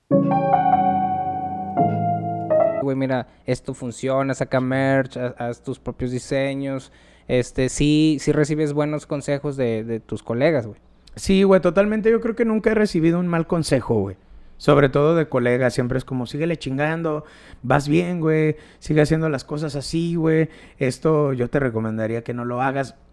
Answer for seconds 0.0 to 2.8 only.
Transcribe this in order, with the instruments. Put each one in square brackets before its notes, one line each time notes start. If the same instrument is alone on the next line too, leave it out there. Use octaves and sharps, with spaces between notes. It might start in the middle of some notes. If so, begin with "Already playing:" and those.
[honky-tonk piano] C#3 E3 G3 C#5
G5
F#5
F#5
A2 E3 G#3 F5
D#5
E5